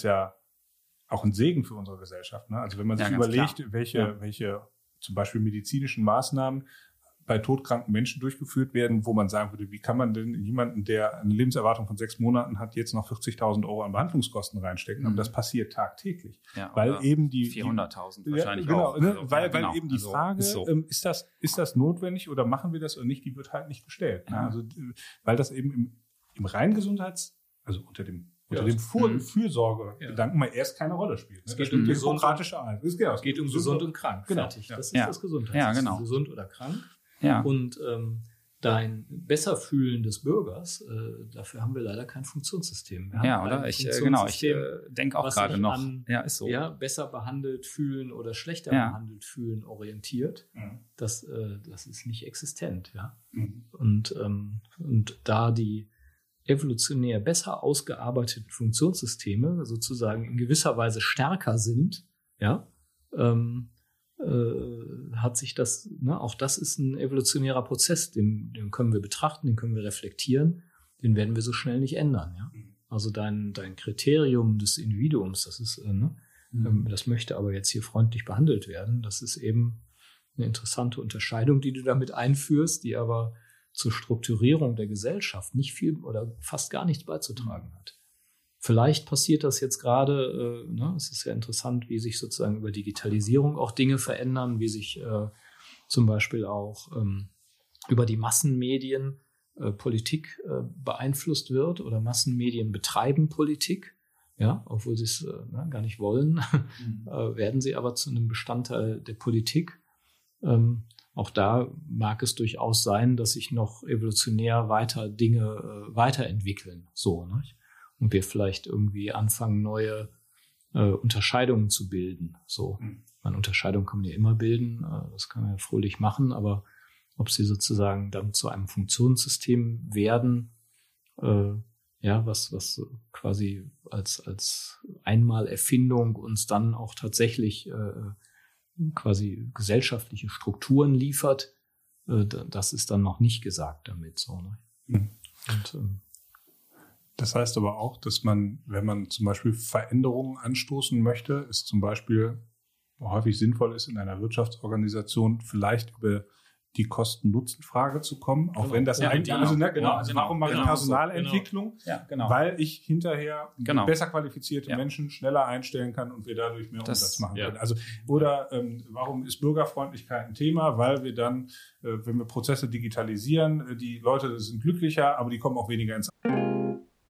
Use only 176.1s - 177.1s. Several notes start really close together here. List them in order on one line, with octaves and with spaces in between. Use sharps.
A#3 C3 G#3 F4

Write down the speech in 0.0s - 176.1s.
ja auch ein Segen für unsere Gesellschaft. Ne? Also wenn man sich ja, überlegt, klar. welche, ja. welche zum Beispiel medizinischen Maßnahmen bei todkranken Menschen durchgeführt werden, wo man sagen würde, wie kann man denn jemanden, der eine Lebenserwartung von sechs Monaten hat, jetzt noch 40.000 Euro an Behandlungskosten reinstecken? Mhm. Aber das passiert tagtäglich, ja, weil eben die 400.000 wahrscheinlich ja, genau, auch. Ne, also, weil, genau. weil eben die also, Frage, ist, so. ähm, ist, das ist das notwendig oder machen wir das oder nicht? Die wird halt nicht gestellt. Ne? Also weil das eben im, im reinen Gesundheits, also unter dem unter dem Für mhm. Fürsorgegedanken mal erst keine Rolle spielt. Ne? Es geht um demokratische Art. Es, genau, es geht um gesund und krank. Genau. Fertig. Ja. Das ist ja. das Gesundheit. Ja, genau. Gesund oder krank. Ja. Und ähm, dein Besserfühlen des Bürgers, äh, dafür haben wir leider kein Funktionssystem. ja, oder? Ich, äh, genau, ich äh, denke auch gerade noch. An, ja, ist so. Ja, besser behandelt fühlen oder schlechter ja. behandelt fühlen orientiert. Mhm. Das, äh, das ist nicht existent, ja. Mhm. Und, ähm, und da die evolutionär besser ausgearbeiteten Funktionssysteme sozusagen in gewisser Weise stärker sind, ja, ähm, äh, hat sich das, ne, auch das ist ein evolutionärer Prozess, den, den können wir betrachten, den können wir reflektieren, den werden wir so schnell nicht ändern, ja. Also dein, dein Kriterium des Individuums, das ist, äh, ne, mhm. ähm, das möchte aber jetzt hier freundlich behandelt werden, das ist eben eine interessante Unterscheidung, die du damit einführst, die aber zur Strukturierung der Gesellschaft nicht viel oder fast gar nichts beizutragen hat. Vielleicht passiert das jetzt gerade, äh, ne, es ist ja interessant, wie sich sozusagen über Digitalisierung auch Dinge verändern, wie sich äh, zum Beispiel auch ähm, über die Massenmedien äh, Politik äh, beeinflusst wird oder Massenmedien betreiben Politik. Ja, obwohl sie es äh, ne, gar nicht wollen, mhm. äh, werden sie aber zu einem Bestandteil der Politik. Ähm, auch da mag es durchaus sein, dass sich noch evolutionär weiter Dinge äh, weiterentwickeln. So, ne? Und wir vielleicht irgendwie anfangen, neue äh, Unterscheidungen zu bilden. So, mhm. eine Unterscheidung kann man ja immer bilden, äh, das kann man ja fröhlich machen, aber ob sie sozusagen dann zu einem Funktionssystem werden, äh, ja, was, was quasi als, als Einmalerfindung uns dann auch tatsächlich äh, quasi gesellschaftliche Strukturen liefert, äh, das ist dann noch nicht gesagt damit. So, ne? Mhm. Und, ähm, das heißt aber auch, dass man, wenn man zum Beispiel Veränderungen anstoßen möchte, es zum Beispiel häufig sinnvoll ist, in einer Wirtschaftsorganisation vielleicht über die Kosten-Nutzen-Frage zu kommen, auch genau. wenn das ja, eigentlich, genau, also, ne, genau, also warum mache genau, ich Personalentwicklung? So, ja, genau. Weil ich hinterher genau. besser qualifizierte ja. Menschen schneller einstellen kann und wir dadurch mehr das, Umsatz machen können. Also, oder ähm, warum ist Bürgerfreundlichkeit ein Thema? Weil wir dann äh, wenn wir Prozesse digitalisieren, äh, die Leute sind glücklicher, aber die kommen auch weniger ins